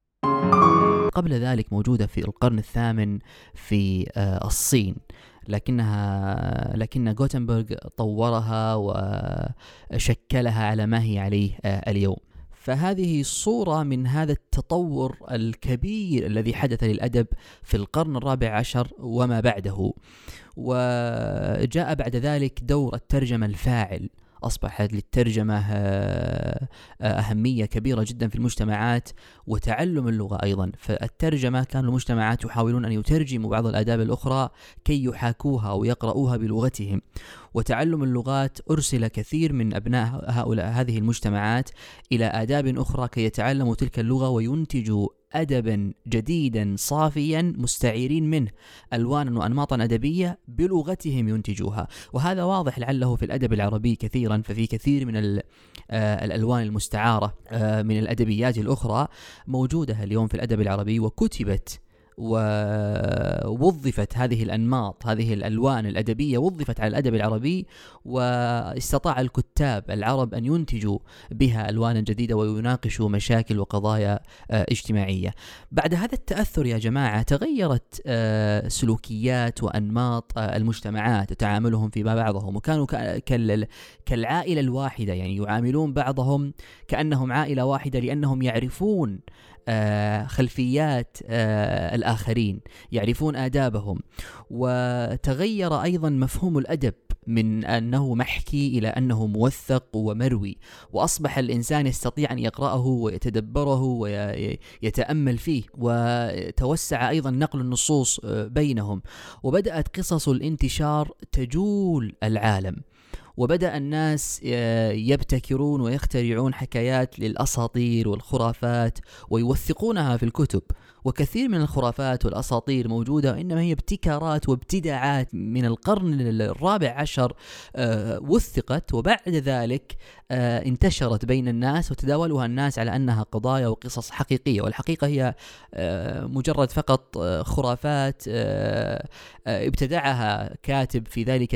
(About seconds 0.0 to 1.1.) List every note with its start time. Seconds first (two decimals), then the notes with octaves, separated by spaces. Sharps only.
0.23 C#3 C6
0.43 F#2
0.52 D6
0.61 E3 C#6
0.81 G#3